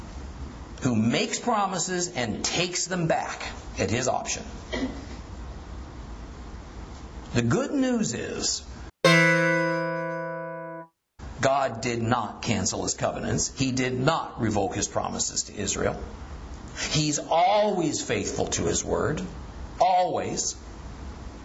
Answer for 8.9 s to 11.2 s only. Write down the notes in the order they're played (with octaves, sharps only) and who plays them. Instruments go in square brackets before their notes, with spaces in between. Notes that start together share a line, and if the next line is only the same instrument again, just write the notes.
[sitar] E3 C5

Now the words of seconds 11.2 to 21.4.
God did not cancel his covenants. He did not revoke his promises to Israel. He's always faithful to his word. Always.